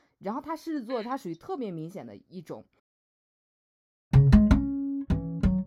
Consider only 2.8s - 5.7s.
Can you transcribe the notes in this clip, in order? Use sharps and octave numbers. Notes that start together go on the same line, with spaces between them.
C#3
G#3
C#4
E3 C#4
F#3